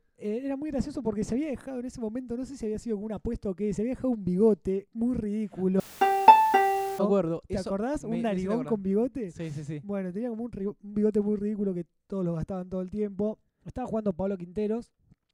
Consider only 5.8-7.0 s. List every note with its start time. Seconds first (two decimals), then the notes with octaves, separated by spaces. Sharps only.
6.01 G4
6.28 A5
6.54 G4